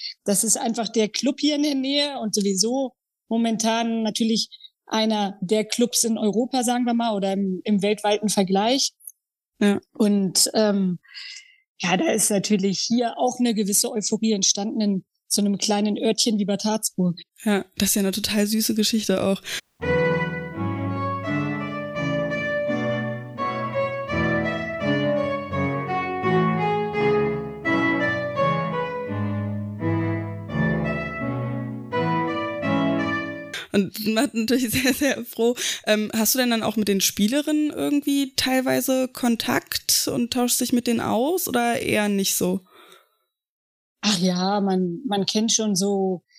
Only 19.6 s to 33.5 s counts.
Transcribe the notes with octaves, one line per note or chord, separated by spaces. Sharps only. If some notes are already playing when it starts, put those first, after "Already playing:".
E2 D3 F#3 B4
G#2 F#3 C#4 E4
C#5
D3 G#3 D4 E5
D5
D2 C#3 E3 D5
D5
B2 A3 D4 D5
B2 A3 E4 C#5
C#5
E2 B2 A3 E4 D5
E5
C#3 G#3 D4 D5
C#5
F#2 C#3 F#3 C#5
F#4
A2 E3 A3 F#4
G#4
D2 C#3 E3 G#4
B2 F#3 C#4 E4 E5
D5
C#3 E3 G#3 C#5
B4
G#2 G#3 D4
G#2 E3 G#3 B3 E4
D2 C#3 E3 D5
E5
B2 A3 C#4
A2 E3 B3 E4 B4
D5
G#2 E3 G#3 C#4 E4 E5
D5